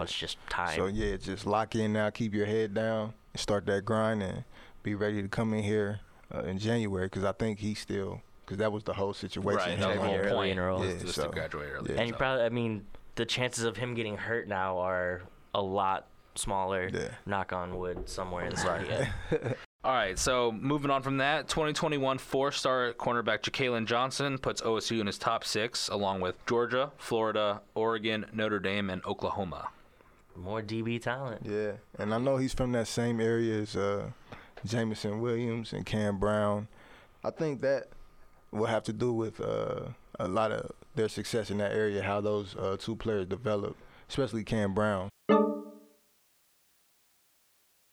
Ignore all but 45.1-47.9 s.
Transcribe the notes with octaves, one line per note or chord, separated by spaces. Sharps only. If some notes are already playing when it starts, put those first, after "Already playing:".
G#3 A3 D4 A4 D5 D#5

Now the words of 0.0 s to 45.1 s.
It's just time. So yeah, just lock in now, keep your head down, and start that grind, and be ready to come in here uh, in January. Because I think he still, because that was the whole situation. Right, that the whole point. in a row. was Yeah, just so- to graduate early. yeah. and you so. probably, I mean, the chances of him getting hurt now are a lot smaller. Yeah. Knock on wood, somewhere in the right. All right, so moving on from that, 2021 four-star cornerback Jalen Johnson puts OSU in his top six, along with Georgia, Florida, Oregon, Notre Dame, and Oklahoma. More DB talent. Yeah, and I know he's from that same area as uh, Jameson Williams and Cam Brown. I think that will have to do with uh, a lot of their success in that area, how those uh, two players develop, especially Cam Brown.